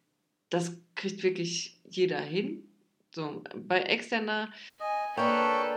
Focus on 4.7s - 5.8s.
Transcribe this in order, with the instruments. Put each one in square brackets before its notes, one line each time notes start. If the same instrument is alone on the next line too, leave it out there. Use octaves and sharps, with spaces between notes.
[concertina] D#5 [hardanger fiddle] G#5
[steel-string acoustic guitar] A#3 D4 [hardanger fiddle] A4 B4 [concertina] C#5 G5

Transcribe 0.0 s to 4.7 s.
das kriegt wirklich jeder hin. So, bei externer